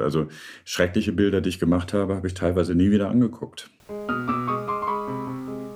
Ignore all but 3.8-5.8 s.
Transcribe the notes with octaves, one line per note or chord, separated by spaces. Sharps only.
G#3
B2 D#6 F6
B2 D6 E6
G#3 C#6 D#6
G#3 C6 D6
C6
G#3 B5 C#6
C3
C3
G#3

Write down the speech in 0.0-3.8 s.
Also schreckliche Bilder, die ich gemacht habe, habe ich teilweise nie wieder angeguckt.